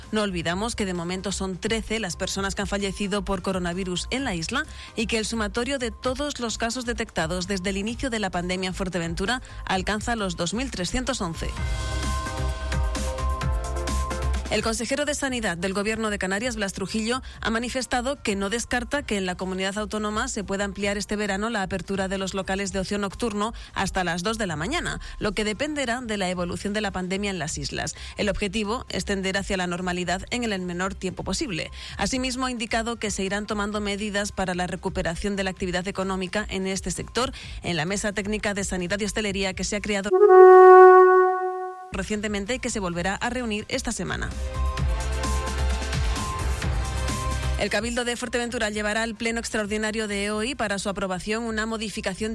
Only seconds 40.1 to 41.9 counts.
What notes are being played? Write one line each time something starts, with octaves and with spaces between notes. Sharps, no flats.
F#4
G#4
F#4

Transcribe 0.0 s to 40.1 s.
No olvidamos que de momento son 13 las personas que han fallecido por coronavirus en la isla y que el sumatorio de todos los casos detectados desde el inicio de la pandemia en Fuerteventura alcanza los 2.311. El consejero de Sanidad del Gobierno de Canarias, Blas Trujillo, ha manifestado que no descarta que en la comunidad autónoma se pueda ampliar este verano la apertura de los locales de ocio nocturno hasta las 2 de la mañana, lo que dependerá de la evolución de la pandemia en las islas. El objetivo es tender hacia la normalidad en el menor tiempo posible. Asimismo, ha indicado que se irán tomando medidas para la recuperación de la actividad económica en este sector en la Mesa Técnica de Sanidad y Hostelería que se ha creado